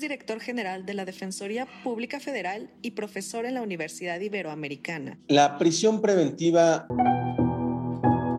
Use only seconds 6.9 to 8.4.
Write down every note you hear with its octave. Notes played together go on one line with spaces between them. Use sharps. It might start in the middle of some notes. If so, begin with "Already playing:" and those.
Already playing: E2 B2
F#5
G5
E2 B2
E2 B2 G#5